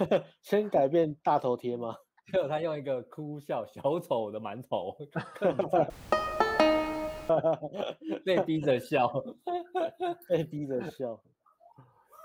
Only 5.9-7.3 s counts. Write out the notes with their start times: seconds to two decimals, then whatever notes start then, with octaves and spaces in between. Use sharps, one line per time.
6.12 D#5
6.40 A4
6.60 D#4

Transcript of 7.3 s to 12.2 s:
被逼着笑，被逼着笑。